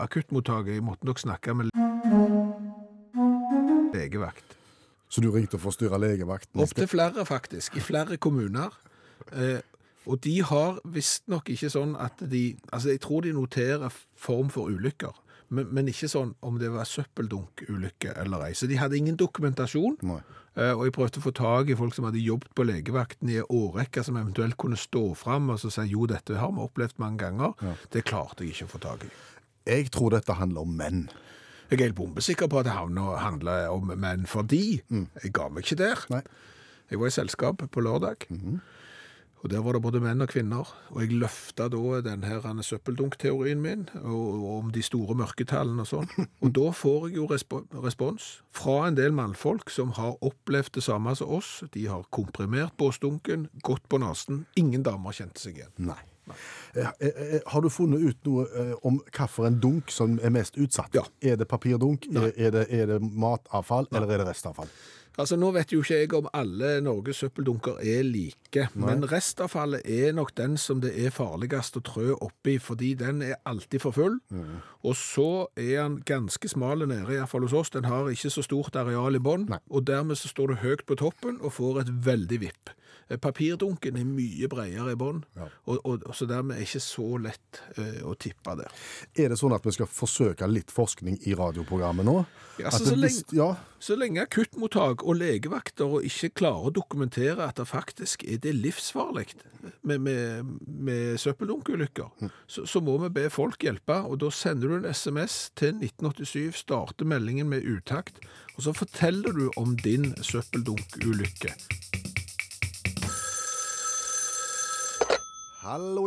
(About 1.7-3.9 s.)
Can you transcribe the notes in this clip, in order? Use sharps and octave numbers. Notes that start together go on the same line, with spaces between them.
A#3
A#3
G#3
B3
C#4
D#4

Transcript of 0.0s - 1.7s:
akuttmottaket. Jeg måtte nok snakke med